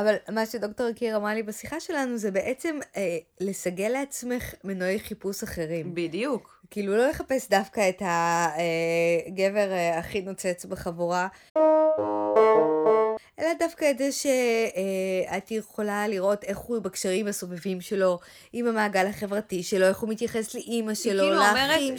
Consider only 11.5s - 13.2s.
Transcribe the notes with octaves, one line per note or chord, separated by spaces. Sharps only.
D#4
G#2
A3
D#3
A3